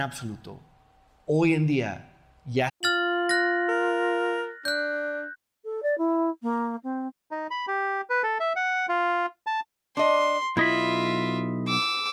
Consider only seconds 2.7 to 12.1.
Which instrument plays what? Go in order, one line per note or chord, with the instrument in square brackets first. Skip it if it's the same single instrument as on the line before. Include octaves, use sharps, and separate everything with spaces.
[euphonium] F4 [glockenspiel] F6 A6 F#7
[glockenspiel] F#6 A#6
[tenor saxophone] A#4
[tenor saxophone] D4 [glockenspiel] F#6 G6
[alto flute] A4
D5
E4
A#3
C4
[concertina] D#4
B5
G4
B4
A4
E5
F#5
F4
A5
[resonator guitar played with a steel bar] D4 D#5 [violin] C6
[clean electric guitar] B1 D#5 B5 [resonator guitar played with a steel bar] E4 [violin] F4 E5
[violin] D6 E6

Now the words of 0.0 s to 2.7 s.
absoluto, hoy en día ya